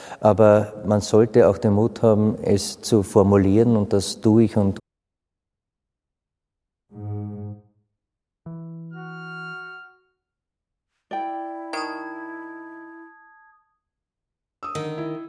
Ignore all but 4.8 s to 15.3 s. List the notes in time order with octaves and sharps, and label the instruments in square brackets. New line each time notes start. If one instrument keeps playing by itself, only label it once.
[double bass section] G#2
[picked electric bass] E3
[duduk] F#4 [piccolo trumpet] F6
[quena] E4 [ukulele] D5 G5
[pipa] D#3 [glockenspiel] A5 D#6 G#6
[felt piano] D#6 E6
[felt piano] D3 [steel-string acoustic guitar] D#3
[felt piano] E4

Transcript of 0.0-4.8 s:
Aber man sollte auch den Mut haben, es zu formulieren und das tue ich und